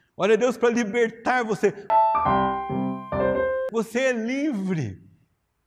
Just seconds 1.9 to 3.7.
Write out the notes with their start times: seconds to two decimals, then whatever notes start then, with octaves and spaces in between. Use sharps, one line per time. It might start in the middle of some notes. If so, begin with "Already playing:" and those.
Already playing: E5 A5
2.15 D6
2.25 C2 G5 C6
2.69 C3 G3
3.12 C2 D5
3.20 C5
3.35 C5